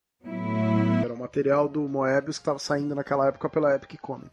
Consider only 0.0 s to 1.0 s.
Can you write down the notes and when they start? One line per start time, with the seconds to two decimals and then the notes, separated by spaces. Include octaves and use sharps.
0.24 A2 F#3 B3 E4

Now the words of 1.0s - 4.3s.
era o material do Moebius que estava saindo naquela época pela Epic Comics.